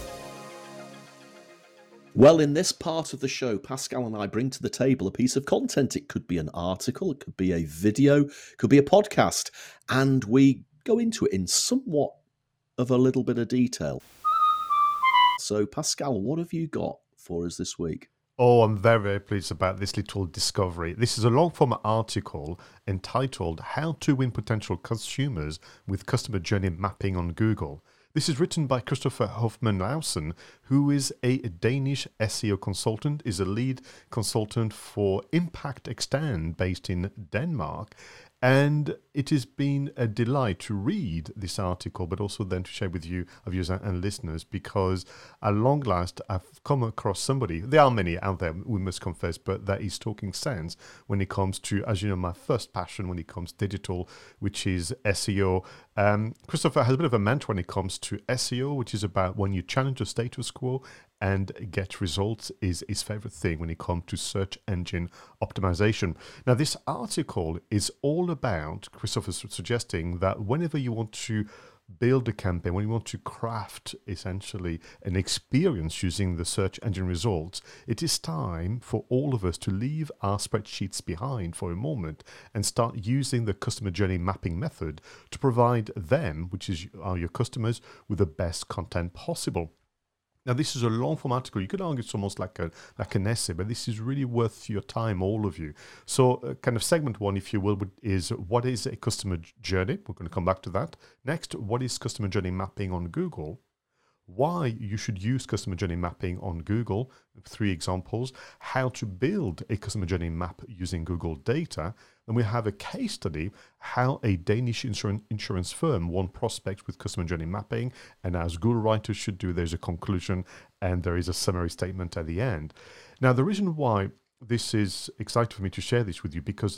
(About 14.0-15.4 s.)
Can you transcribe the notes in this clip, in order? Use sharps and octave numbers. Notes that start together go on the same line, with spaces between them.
D#6
E6
D#6
D6
C6
B5